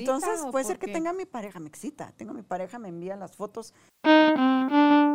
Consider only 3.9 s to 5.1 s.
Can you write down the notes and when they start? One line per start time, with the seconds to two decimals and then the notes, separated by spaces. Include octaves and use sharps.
4.06 D#4
4.39 C4
4.71 D4